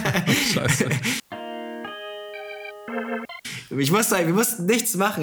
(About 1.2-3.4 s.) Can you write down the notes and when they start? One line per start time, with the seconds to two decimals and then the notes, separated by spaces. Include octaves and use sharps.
1.32 A#3 D#4 F4
1.85 G#4 D#5
2.34 G5
2.88 A#3 A4 C5
3.29 F5 C6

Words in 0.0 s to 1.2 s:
Scheiße.